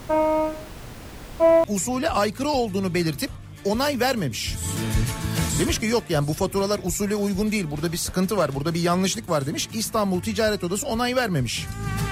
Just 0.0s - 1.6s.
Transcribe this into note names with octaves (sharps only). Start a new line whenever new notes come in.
D#4
E4